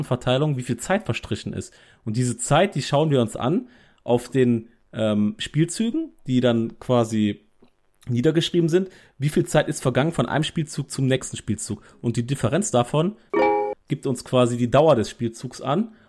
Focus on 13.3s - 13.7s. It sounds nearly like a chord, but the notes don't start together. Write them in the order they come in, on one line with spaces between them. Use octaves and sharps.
G#4 E4 C5 G#5